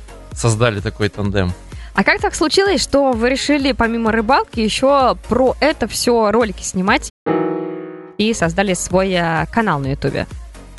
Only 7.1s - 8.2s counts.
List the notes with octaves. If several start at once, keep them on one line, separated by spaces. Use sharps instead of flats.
D#3 E3 F#3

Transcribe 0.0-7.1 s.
создали такой тандем. А как так случилось, что вы решили помимо рыбалки еще про это все ролики снимать